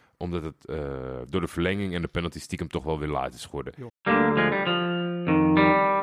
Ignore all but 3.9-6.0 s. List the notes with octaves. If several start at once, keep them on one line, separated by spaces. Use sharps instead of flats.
D2 D3 G3 A#3
F3 G#3
G3
F3
F2 D#3
G3